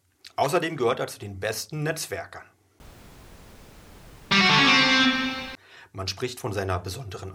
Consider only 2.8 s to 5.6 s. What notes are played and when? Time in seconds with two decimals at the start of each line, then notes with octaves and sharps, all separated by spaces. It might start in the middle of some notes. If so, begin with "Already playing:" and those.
4.32 G3
4.41 F#4
4.50 D3
4.58 C#4
4.67 C4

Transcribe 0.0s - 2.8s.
Außerdem gehört er zu den besten Netzwerkern.